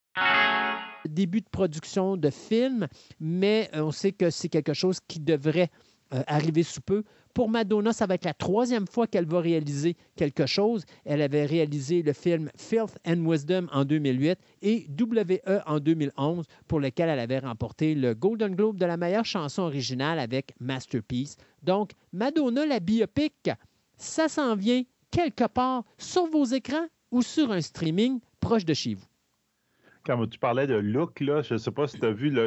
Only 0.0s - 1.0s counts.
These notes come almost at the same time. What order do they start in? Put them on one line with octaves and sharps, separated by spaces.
F#3 C#4 F#4 A3 G#4